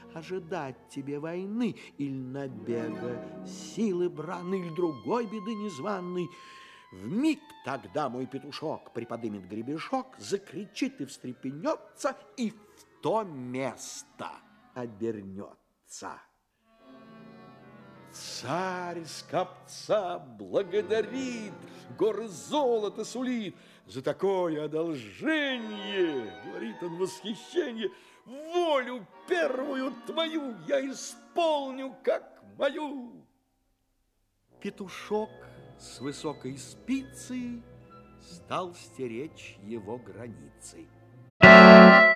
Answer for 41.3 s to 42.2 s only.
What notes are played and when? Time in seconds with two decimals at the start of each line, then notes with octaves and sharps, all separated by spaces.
41.43 F#3 A3 C4 D5 E5 F6 B6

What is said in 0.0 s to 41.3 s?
ожидать тебе войны или набега, силы браны или другой беды незваной. В миг тогда мой петушок приподымет гребешок, закричит и встрепенется, и в то место обернется. Царь скопца благодарит, горы золота сулит. За такое одолжение, говорит он в восхищении, волю первую твою я исполню, как мою. Петушок с высокой спицей стал стеречь его границы.